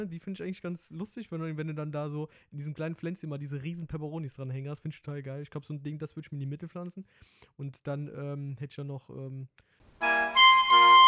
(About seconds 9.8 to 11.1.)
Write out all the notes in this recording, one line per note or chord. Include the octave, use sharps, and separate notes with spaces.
G3 A#3 E4 G#5
C6
A#3 F4 C6